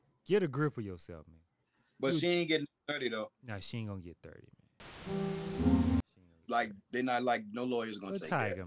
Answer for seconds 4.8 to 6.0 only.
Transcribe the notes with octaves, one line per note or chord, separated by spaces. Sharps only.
E3 G3
E2 G2 A#3 C4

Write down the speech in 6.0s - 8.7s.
She ain't gonna get Like they're not like no lawyer's gonna But take Tiger, that.